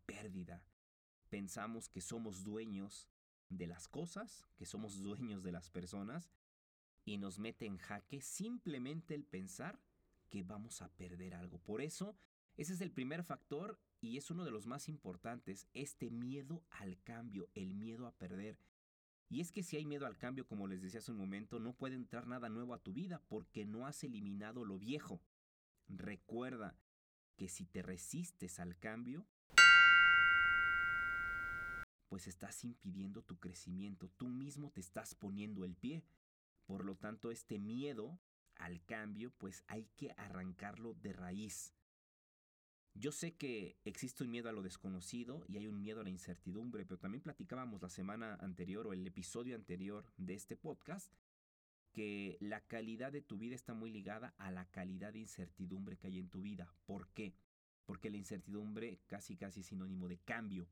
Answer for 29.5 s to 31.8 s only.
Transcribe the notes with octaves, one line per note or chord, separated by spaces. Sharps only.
F6 G6 B6 C#7 F7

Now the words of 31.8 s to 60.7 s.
pues estás impidiendo tu crecimiento, tú mismo te estás poniendo el pie. Por lo tanto, este miedo al cambio, pues hay que arrancarlo de raíz. Yo sé que existe un miedo a lo desconocido y hay un miedo a la incertidumbre, pero también platicábamos la semana anterior o el episodio anterior de este podcast que la calidad de tu vida está muy ligada a la calidad de incertidumbre que hay en tu vida. ¿Por qué? Porque la incertidumbre casi casi es sinónimo de cambio.